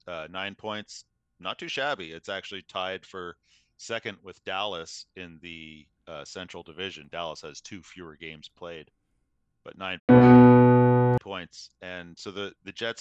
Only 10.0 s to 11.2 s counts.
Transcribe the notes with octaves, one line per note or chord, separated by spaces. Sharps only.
B2 B3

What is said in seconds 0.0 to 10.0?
Uh, nine points, not too shabby. It's actually tied for second with Dallas in the uh, Central Division. Dallas has two fewer games played, but nine